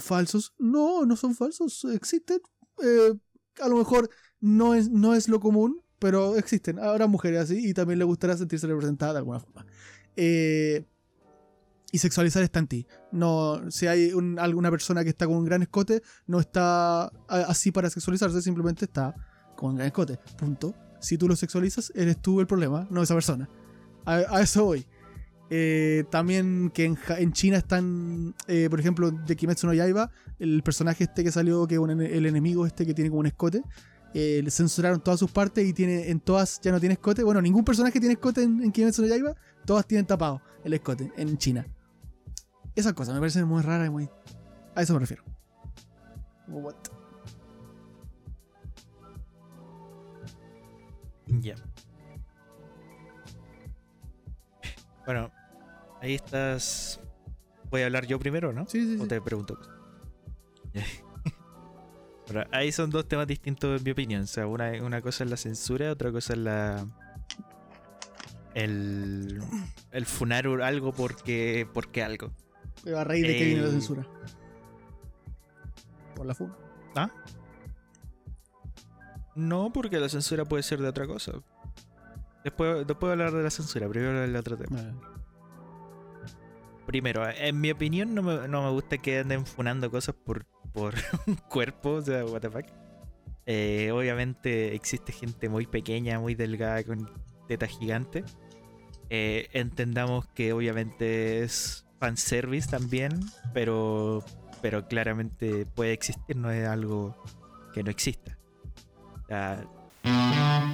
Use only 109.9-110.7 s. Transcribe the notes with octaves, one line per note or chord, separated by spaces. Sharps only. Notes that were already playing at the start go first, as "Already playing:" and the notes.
B2
D3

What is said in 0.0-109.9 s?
falsos. No, no son falsos, existen. Eh, a lo mejor no es, no es lo común, pero existen. Habrá mujeres así y también le gustará sentirse representada de alguna forma. Eh, y sexualizar está en ti. No, si hay un- alguna persona que está con un gran escote, no está así para sexualizarse, simplemente está con gran escote. Punto. Si tú lo sexualizas, eres tú el problema, no esa persona. A, eso voy. Eh, también que en, China están, eh, por ejemplo, de Kimetsu no Yaiba, el personaje este que salió, que el enemigo este que tiene como un escote, eh, le censuraron todas sus partes y tiene en todas ya no tiene escote. Bueno, ningún personaje tiene escote en, en Kimetsu no Yaiba, todas tienen tapado el escote en China. Esas cosas me parecen muy raras y muy... A eso me refiero. What? Ya. Bueno, ahí estás. Voy a hablar yo primero, ¿no? Sí, sí, ¿O sí. te pregunto? Ahora, ahí son dos temas distintos en mi opinión. O sea, una, una cosa es la censura, otra cosa es la. El. El funar algo porque. porque algo. Pero a raíz de que viene la Eh. censura. Por la funa. ¿Ah? No, porque la censura puede ser de otra cosa. Después, después voy a hablar de la censura, primero del otro tema. Ah, Primero, en mi opinión, no me, no me gusta que anden funando cosas por, por un cuerpo, o sea, what the fuck. Eh, obviamente existe gente muy pequeña, muy delgada, con tetas gigantes. Eh, entendamos que obviamente es fanservice también, pero, pero claramente puede existir, no es algo que no exista. Sea,